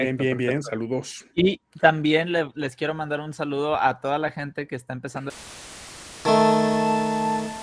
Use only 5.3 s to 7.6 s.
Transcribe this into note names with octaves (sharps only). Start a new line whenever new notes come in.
D#3 A3 A5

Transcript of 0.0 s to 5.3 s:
Bien, bien, bien, saludos. Y también le- les quiero mandar un saludo a toda la gente que está empezando